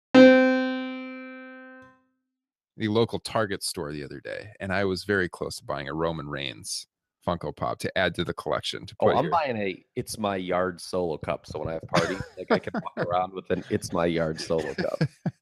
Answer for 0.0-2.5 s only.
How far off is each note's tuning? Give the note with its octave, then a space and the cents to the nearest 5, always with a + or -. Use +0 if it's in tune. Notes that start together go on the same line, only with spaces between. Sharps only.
C4 -20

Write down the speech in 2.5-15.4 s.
the local Target store the other day, and I was very close to buying a Roman Reigns Funko Pop to add to the collection. To Oh, I'm here. buying a It's My Yard solo cup. So when I have parties, like I can walk around with an It's My Yard solo cup.